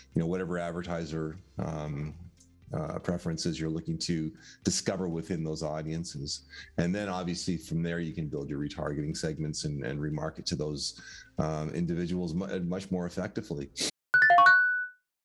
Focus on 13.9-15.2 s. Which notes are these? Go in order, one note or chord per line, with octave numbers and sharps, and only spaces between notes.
F#6
A6
F5
C#6
F#6